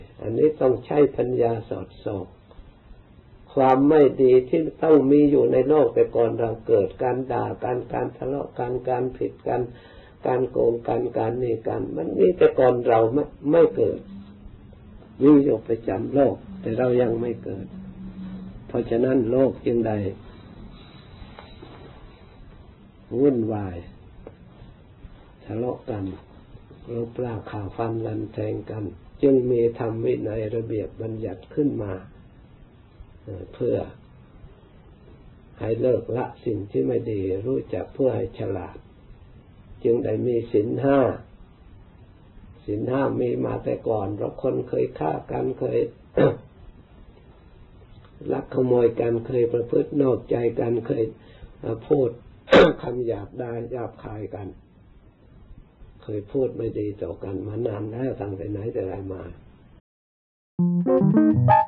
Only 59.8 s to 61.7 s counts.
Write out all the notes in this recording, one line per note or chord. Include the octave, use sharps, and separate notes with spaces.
F3
C4 F#4 C5
D#3 G3
A3 D#4
G2 B2
D#5 G#5 A5